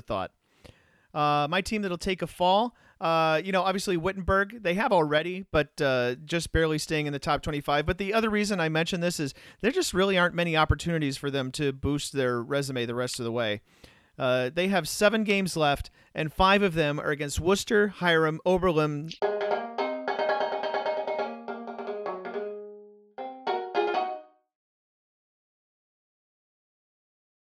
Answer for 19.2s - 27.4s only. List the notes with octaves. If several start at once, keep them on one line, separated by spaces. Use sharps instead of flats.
G#3
G#3
A#3
C4 D#4
C#4
D#4
C#4
D#4
C#4
D#4
C#4
D#4
C#4
D#4
A#3 C#4
A#3
A#3
A#3
G#3
F#3
A#3
G#3
C4
F#4 A#4
F4 G#4
F4
D#4 F#4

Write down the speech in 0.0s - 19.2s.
a thought. Uh, my team that'll take a fall, uh, you know, obviously Wittenberg, they have already, but uh, just barely staying in the top 25. But the other reason I mention this is there just really aren't many opportunities for them to boost their resume the rest of the way. Uh, they have seven games left, and five of them are against Wooster, Hiram, Oberlin,